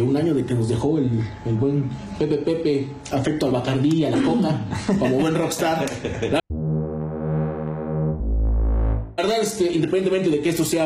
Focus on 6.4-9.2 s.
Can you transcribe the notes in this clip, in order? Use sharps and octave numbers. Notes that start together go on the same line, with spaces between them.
D#2
A1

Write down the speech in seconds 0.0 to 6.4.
un año de que nos dejó el, el buen Pepe Pepe, afecto al Bacardí y a la coca, como buen rockstar. La